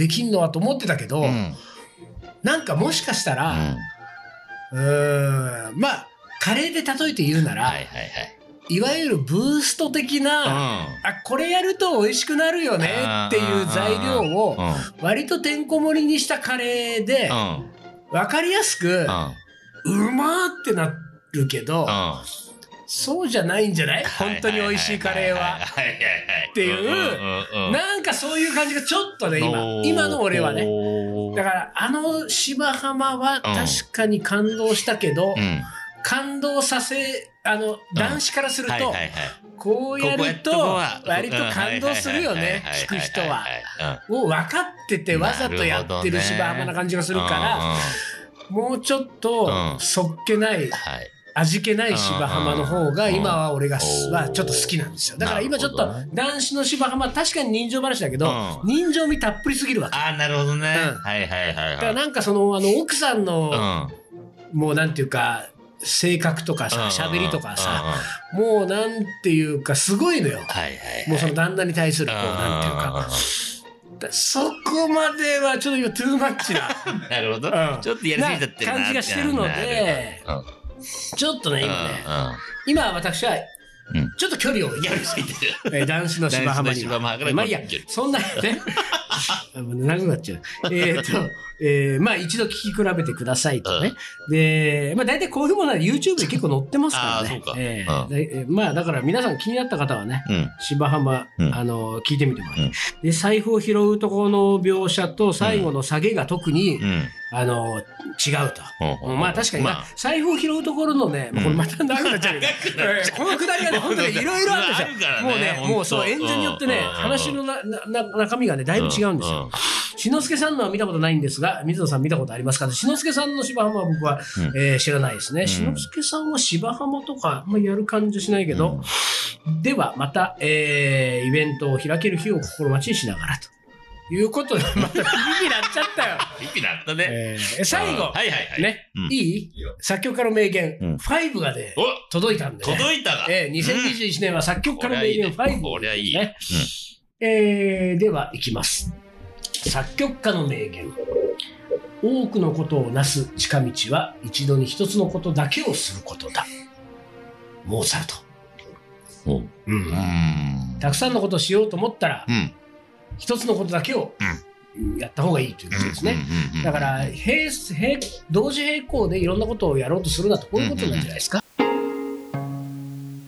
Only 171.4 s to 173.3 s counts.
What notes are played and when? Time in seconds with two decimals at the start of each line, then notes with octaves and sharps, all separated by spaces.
171.59 C#4 G#4 A#4 C5 G#5 A#5
172.34 C#3